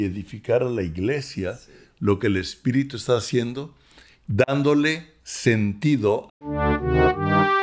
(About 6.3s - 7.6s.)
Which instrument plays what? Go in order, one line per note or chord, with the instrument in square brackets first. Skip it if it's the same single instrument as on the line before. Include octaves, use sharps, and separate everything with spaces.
[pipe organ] D2 D3 D4
D2 C3 D#3 F#4
G2 D#3 G4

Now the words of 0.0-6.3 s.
edificar a la iglesia lo que el Espíritu está haciendo, dándole sentido